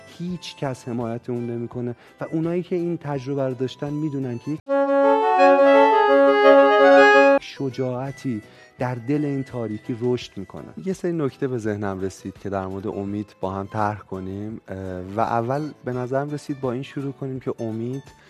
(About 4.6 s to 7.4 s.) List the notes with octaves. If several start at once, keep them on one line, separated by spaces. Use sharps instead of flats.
C#4
C#4
A4
F#4
C#4 G#5
C#4
E5
A4
G#4
C#4
G#4
C#4 D#5
C#5
G#4
D#5
C#4 F#5
F#5
G#4 G#5
C#4